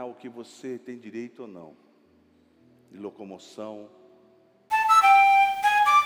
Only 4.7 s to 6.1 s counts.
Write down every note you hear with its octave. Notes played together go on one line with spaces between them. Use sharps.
A5
E6
G5
G#5
D6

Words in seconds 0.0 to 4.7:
o que você tem direito ou não. De locomoção,